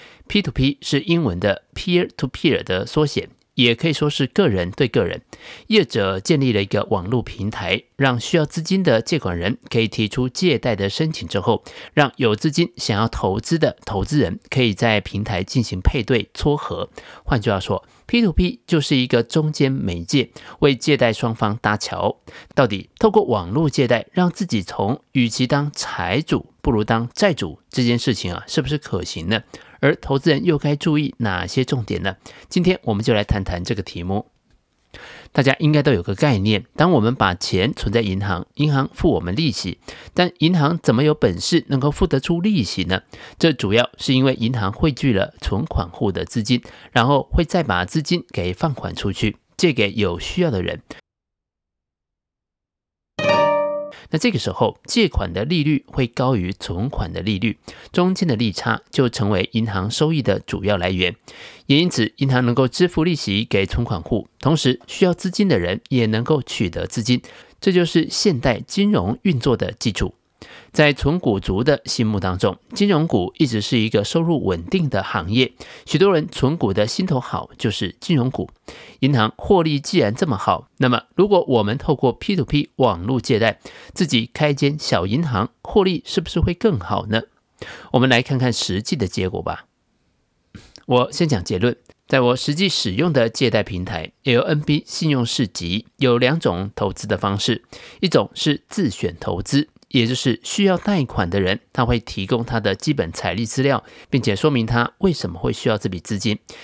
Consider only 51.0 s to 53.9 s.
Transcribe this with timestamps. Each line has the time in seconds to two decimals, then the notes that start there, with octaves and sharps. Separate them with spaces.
53.19 D#5
53.24 D5
53.29 A#5
53.34 D5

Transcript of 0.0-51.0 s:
P to P 是英文的 Peer to Peer 的缩写。也可以说是个人对个人，业者建立了一个网络平台，让需要资金的借款人可以提出借贷的申请之后，让有资金想要投资的投资人可以在平台进行配对撮合。换句话说，P to P 就是一个中间媒介，为借贷双方搭桥。到底透过网络借贷，让自己从与其当财主不如当债主这件事情啊，是不是可行呢？而投资人又该注意哪些重点呢？今天我们就来谈谈这个题目。大家应该都有个概念：当我们把钱存在银行，银行付我们利息，但银行怎么有本事能够付得出利息呢？这主要是因为银行汇聚了存款户的资金，然后会再把资金给放款出去。借给有需要的人，